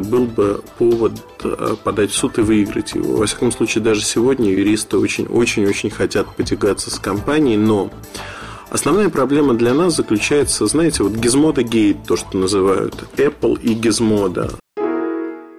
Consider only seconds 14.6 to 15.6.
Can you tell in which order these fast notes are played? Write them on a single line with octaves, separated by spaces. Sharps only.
G#4 E4 F#4 A#4